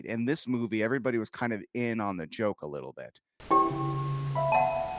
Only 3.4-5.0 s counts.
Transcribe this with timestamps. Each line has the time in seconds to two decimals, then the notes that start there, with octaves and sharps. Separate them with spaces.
3.51 E4 G4 G5
3.70 C#3
4.35 E5 F5 B5
4.52 F#5 A5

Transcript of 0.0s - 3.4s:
In this movie, everybody was kind of in on the joke a little bit.